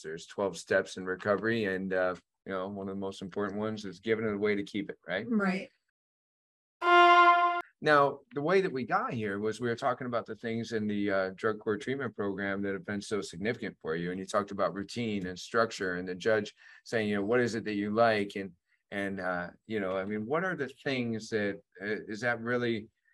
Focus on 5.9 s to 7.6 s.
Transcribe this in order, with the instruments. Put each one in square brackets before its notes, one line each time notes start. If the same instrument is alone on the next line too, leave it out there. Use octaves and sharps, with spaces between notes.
[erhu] F4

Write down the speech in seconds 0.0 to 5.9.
There's 12 steps in recovery. And, uh, you know, one of the most important ones is giving it away to keep it, right? Right.